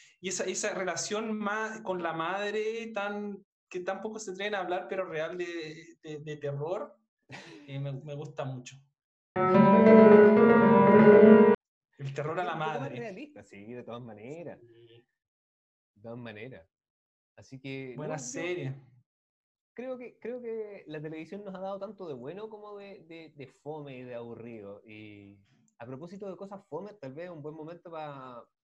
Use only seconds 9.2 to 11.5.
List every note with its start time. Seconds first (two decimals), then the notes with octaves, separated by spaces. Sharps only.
9.36 F#3
9.54 G3
9.73 A3
9.86 A3
9.99 G#3
10.12 G#3
10.37 A#3
10.50 A#3
10.62 G3
10.75 G3
10.87 G#3
10.95 G3
10.99 G#3
11.12 A3
11.25 A#3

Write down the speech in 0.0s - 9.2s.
y esa, esa relación más con la madre tan que tampoco se atreven a hablar, pero real de, de- de terror, eh, me, me gusta mucho.